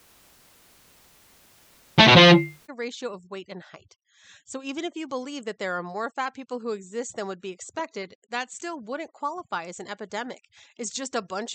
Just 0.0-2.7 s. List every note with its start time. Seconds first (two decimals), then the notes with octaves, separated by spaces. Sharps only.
1.99 A3
2.08 B2
2.16 F3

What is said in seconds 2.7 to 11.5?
a ratio of weight and height. So even if you believe that there are more fat people who exist than would be expected, that still wouldn't qualify as an epidemic. It's just a bunch